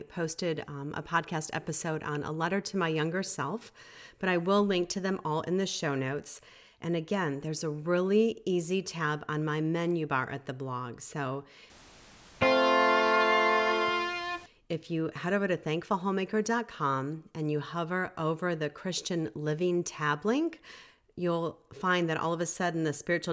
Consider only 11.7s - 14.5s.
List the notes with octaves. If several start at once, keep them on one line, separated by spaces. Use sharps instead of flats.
A3 C4 F4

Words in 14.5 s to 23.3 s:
if you head over to thankfulhomemaker.com and you hover over the Christian Living tab link, you'll find that all of a sudden the spiritual